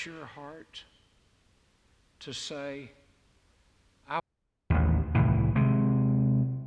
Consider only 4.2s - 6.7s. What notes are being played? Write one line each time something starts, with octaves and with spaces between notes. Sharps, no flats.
A1 D#2
C2 A2 D#3 E3
C3 G#3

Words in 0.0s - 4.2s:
your heart to say, I